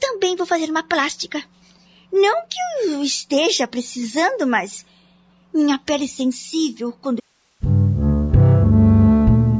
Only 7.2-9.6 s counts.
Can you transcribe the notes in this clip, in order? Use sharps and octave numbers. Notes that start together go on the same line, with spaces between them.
G2 C#3
D2
G2 C3 E3
D2 A3
A#2